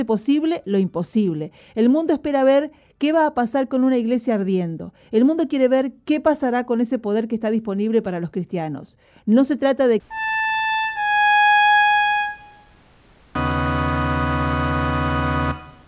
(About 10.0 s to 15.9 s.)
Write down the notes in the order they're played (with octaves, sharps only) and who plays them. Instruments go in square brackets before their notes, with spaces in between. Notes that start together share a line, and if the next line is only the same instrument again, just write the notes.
[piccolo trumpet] A5
G#5
[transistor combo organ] D#2 C#3 B3 D#5 F#5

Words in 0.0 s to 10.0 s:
posible lo imposible. El mundo espera ver qué va a pasar con una iglesia ardiendo. El mundo quiere ver qué pasará con ese poder que está disponible para los cristianos. No se trata de